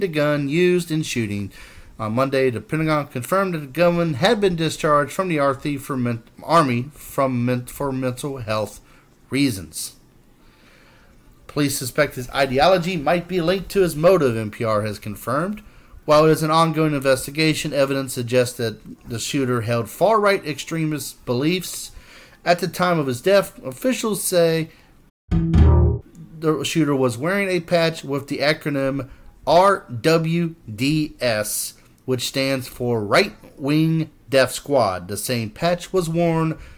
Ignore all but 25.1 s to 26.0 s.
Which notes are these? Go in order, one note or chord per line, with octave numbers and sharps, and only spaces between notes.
E3
A#1 D#2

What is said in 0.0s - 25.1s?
the gun used in shooting. On Monday, the Pentagon confirmed that the gunman had been discharged from the Army for, men- Army from for mental health reasons. Police suspect his ideology might be linked to his motive, NPR has confirmed. While it is an ongoing investigation, evidence suggests that the shooter held far right extremist beliefs. At the time of his death, officials say